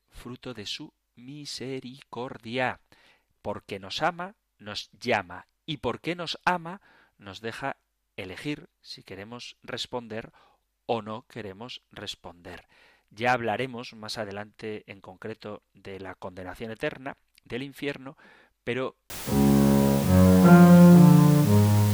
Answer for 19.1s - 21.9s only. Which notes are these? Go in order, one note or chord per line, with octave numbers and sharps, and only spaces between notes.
C#2
F#2
F3
D3
G#2